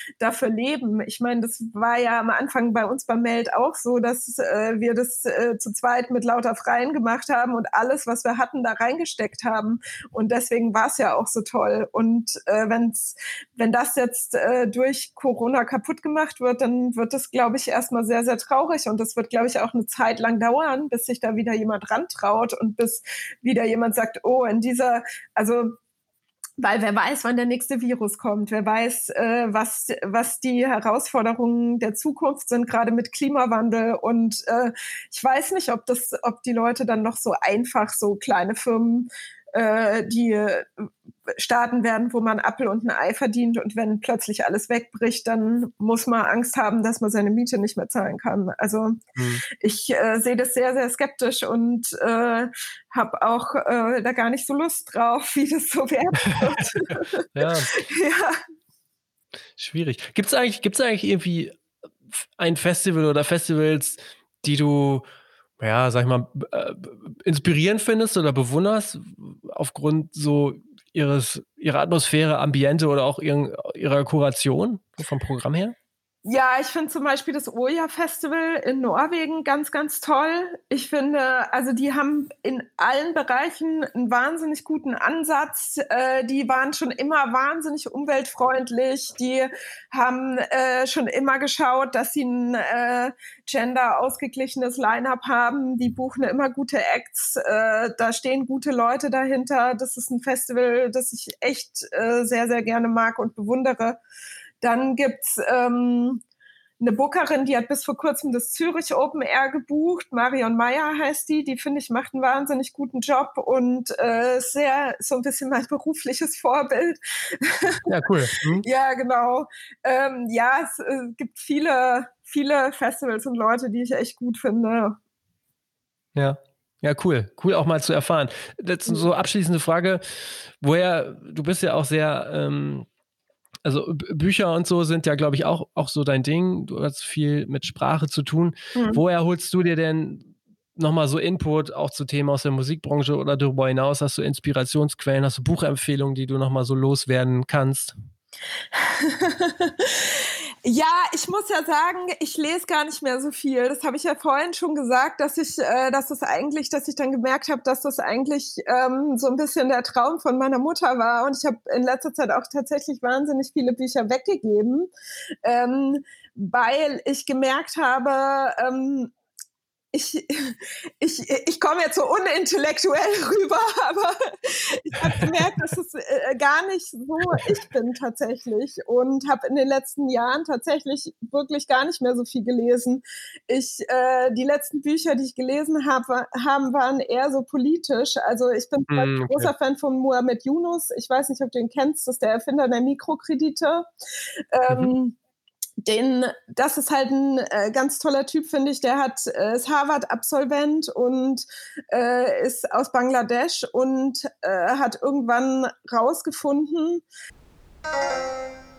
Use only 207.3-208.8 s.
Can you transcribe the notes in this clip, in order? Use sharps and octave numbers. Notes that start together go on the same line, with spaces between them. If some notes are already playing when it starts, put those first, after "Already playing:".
D#4
C#4
F4
C4